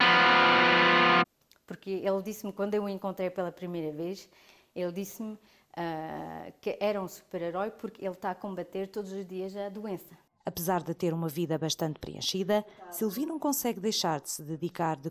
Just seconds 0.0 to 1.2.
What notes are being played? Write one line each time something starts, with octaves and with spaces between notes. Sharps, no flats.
F3 B3